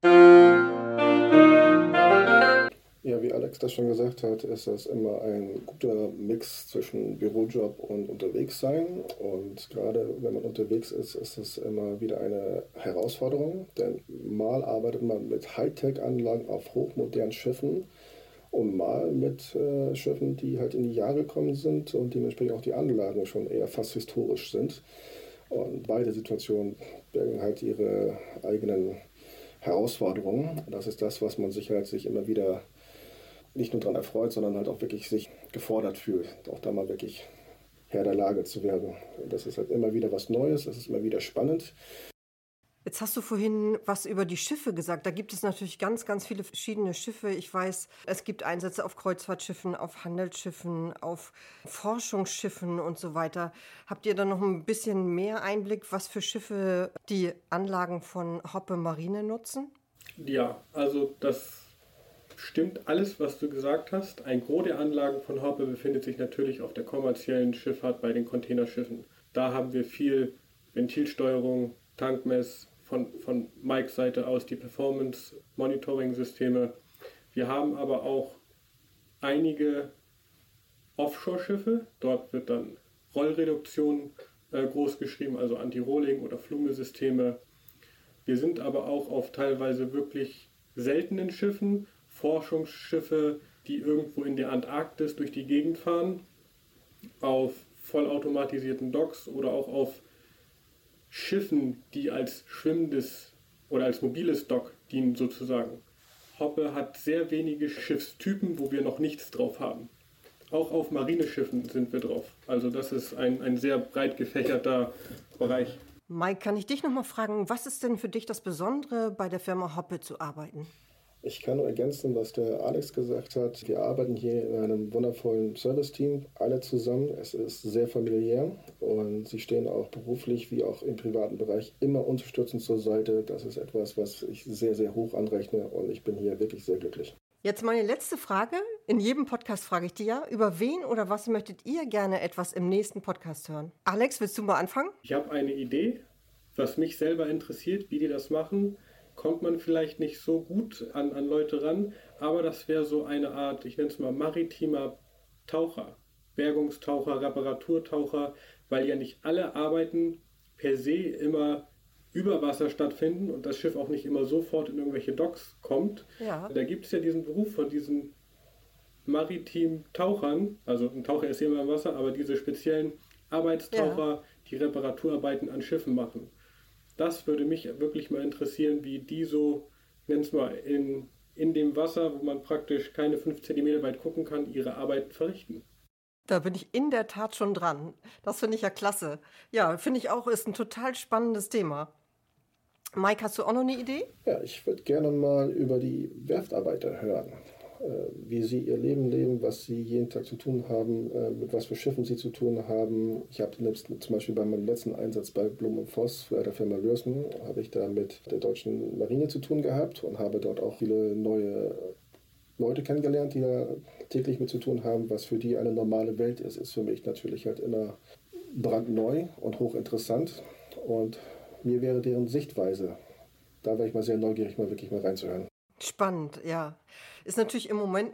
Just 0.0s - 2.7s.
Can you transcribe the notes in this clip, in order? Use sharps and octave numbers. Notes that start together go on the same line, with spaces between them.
F3 C4 F4
A#2
A#2
A#2 D4
A#2 D#3 D#4
F3
A#2 F3 F4
G3 G4
A#3 C4 A#4
C4 C5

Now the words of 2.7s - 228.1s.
Ja, wie Alex das schon gesagt hat, ist das immer ein guter Mix zwischen Bürojob und Unterwegssein. Und gerade wenn man unterwegs ist, ist es immer wieder eine Herausforderung. Denn mal arbeitet man mit Hightech-Anlagen auf hochmodernen Schiffen und mal mit äh, Schiffen, die halt in die Jahre gekommen sind und dementsprechend auch die Anlagen schon eher fast historisch sind. Und beide Situationen bergen halt ihre eigenen Herausforderungen. Das ist das, was man sich halt sich immer wieder nicht nur daran erfreut, sondern halt auch wirklich sich gefordert fühlt, auch da mal wirklich Herr der Lage zu werden. Und das ist halt immer wieder was Neues, das ist immer wieder spannend. Jetzt hast du vorhin was über die Schiffe gesagt. Da gibt es natürlich ganz, ganz viele verschiedene Schiffe. Ich weiß, es gibt Einsätze auf Kreuzfahrtschiffen, auf Handelsschiffen, auf Forschungsschiffen und so weiter. Habt ihr da noch ein bisschen mehr Einblick, was für Schiffe die Anlagen von Hoppe Marine nutzen? Ja, also das stimmt alles, was du gesagt hast. Ein Gros der Anlagen von Hoppe befindet sich natürlich auf der kommerziellen Schifffahrt bei den Containerschiffen. Da haben wir viel Ventilsteuerung, Tankmess, von, von Mikes Seite aus die Performance-Monitoring-Systeme. Wir haben aber auch einige Offshore-Schiffe. Dort wird dann Rollreduktion äh, groß also Anti-Rolling- oder Flume-Systeme. Wir sind aber auch auf teilweise wirklich seltenen Schiffen, Forschungsschiffe, die irgendwo in der Antarktis durch die Gegend fahren, auf vollautomatisierten Docks oder auch auf Schiffen, die als schwimmendes oder als mobiles Dock dienen sozusagen. Hoppe hat sehr wenige Schiffstypen, wo wir noch nichts drauf haben. Auch auf Marineschiffen sind wir drauf. Also das ist ein, ein sehr breit gefächerter Bereich. Mike, kann ich dich nochmal fragen, was ist denn für dich das Besondere, bei der Firma Hoppe zu arbeiten? Ich kann nur ergänzen, was der Alex gesagt hat. Wir arbeiten hier in einem wundervollen Service-Team, alle zusammen. Es ist sehr familiär und sie stehen auch beruflich wie auch im privaten Bereich immer unterstützend zur Seite. Das ist etwas, was ich sehr, sehr hoch anrechne und ich bin hier wirklich sehr glücklich. Jetzt meine letzte Frage. In jedem Podcast frage ich dir ja, über wen oder was möchtet ihr gerne etwas im nächsten Podcast hören? Alex, willst du mal anfangen? Ich habe eine Idee, was mich selber interessiert, wie die das machen kommt man vielleicht nicht so gut an, an Leute ran, aber das wäre so eine Art, ich nenne es mal maritimer Taucher, Bergungstaucher, Reparaturtaucher, weil ja nicht alle Arbeiten per se immer über Wasser stattfinden und das Schiff auch nicht immer sofort in irgendwelche Docks kommt. Ja. Da gibt es ja diesen Beruf von diesen maritimen Tauchern, also ein Taucher ist immer im Wasser, aber diese speziellen Arbeitstaucher, ja. die Reparaturarbeiten an Schiffen machen das würde mich wirklich mal interessieren, wie die so, nenn's mal, in, in dem Wasser, wo man praktisch keine fünf Zentimeter weit gucken kann, ihre Arbeit verrichten. Da bin ich in der Tat schon dran. Das finde ich ja klasse. Ja, finde ich auch, ist ein total spannendes Thema. Mike, hast du auch noch eine Idee? Ja, ich würde gerne mal über die Werftarbeiter hören. Äh, wie sie ihr Leben leben, was sie jeden Tag zu tun haben, äh, mit was für Schiffen sie zu tun haben. Ich habe zum Beispiel bei meinem letzten Einsatz bei Blum und Voss bei der Firma Lürsen, habe ich da mit der deutschen Marine zu tun gehabt und habe dort auch viele neue Leute kennengelernt, die da täglich mit zu tun haben. Was für die eine normale Welt ist, ist für mich natürlich halt immer brandneu und hochinteressant. Und mir wäre deren Sichtweise, da wäre ich mal sehr neugierig, mal wirklich mal reinzuhören. Spannend, ja. Ist natürlich im Moment